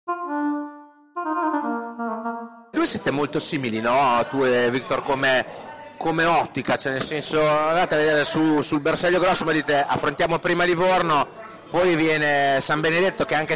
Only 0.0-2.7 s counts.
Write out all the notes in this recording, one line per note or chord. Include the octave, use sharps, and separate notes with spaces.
F4
D4
F4
D#4
F4
D#4
D4
A#3
A#3
A3
A#3